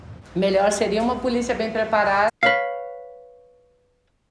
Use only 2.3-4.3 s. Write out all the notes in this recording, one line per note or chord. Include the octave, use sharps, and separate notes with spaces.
B4 C#5 F5